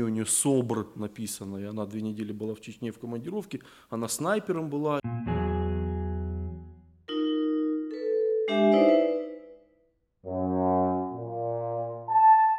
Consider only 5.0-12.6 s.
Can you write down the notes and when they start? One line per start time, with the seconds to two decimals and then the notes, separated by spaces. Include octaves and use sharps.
5.04 A#2
5.26 E2 F#3 G#4
7.08 D#4 F4 A#4
7.91 A4 B4
8.48 G#3 D4 G4 E5 G#5
8.72 D#4 E4 B4 C5 D5 E5
8.89 B4
10.26 F#2
11.13 A#2
12.08 A5